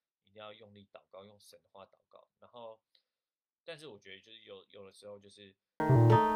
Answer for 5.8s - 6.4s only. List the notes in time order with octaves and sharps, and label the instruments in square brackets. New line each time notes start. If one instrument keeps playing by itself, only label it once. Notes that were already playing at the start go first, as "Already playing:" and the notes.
Already playing: [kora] D#3 A3
[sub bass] C3
A#2
[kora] A3 D#4